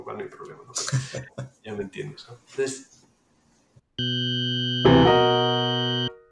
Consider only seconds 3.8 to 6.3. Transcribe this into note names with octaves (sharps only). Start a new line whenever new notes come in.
B2 F#6 G6
D1 C3 E3
F#4 A#4 D#5